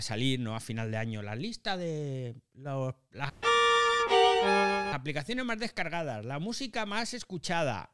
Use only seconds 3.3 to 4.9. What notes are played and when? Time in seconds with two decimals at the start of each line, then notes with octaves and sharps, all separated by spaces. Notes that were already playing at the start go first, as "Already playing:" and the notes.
3.43 A#4 D6 A6
4.07 G4 A#4 F#5
4.42 G3 G#5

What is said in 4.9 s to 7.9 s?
aplicaciones más descargadas, la música más escuchada,